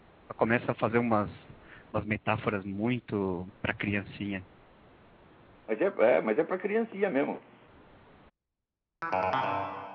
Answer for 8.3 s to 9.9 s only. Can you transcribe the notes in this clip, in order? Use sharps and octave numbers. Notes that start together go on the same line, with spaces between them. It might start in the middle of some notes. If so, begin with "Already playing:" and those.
E3
F#2
F#2
C3
G2